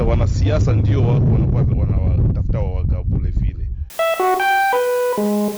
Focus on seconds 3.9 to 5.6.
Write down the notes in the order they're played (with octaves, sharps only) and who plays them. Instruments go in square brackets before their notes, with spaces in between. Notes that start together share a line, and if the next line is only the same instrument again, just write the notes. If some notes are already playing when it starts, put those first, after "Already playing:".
[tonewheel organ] E5
F#4
G5
B4
G#3